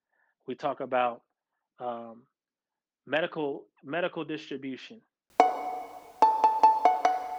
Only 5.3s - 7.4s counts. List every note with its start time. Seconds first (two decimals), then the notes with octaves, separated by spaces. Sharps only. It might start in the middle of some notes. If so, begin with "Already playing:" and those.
5.40 F#5
6.22 A5
6.44 A5
6.63 A5
6.85 F#5
7.05 F#5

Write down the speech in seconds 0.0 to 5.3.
We talk about um, medical medical distribution.